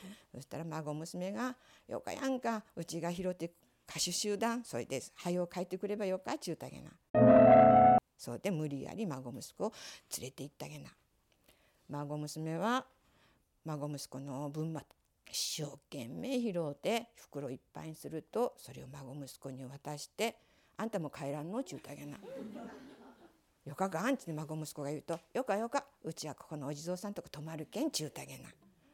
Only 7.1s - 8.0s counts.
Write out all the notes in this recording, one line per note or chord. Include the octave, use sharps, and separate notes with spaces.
B2 A3 C4 D#5
E5
D#5
F#5
E5
F#5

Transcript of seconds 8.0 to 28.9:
そうで無理やり孫息子を連れて行ってあげな孫娘は孫息子の分まで一生懸命拾うて袋いっぱいにするとそれを孫息子に渡して「あんたも帰らんの?」って言うてあげな。よかがんって孫息子が言うと「よかよかうちはここのお地蔵さんとこ泊まるけん」ちゅうてあげな。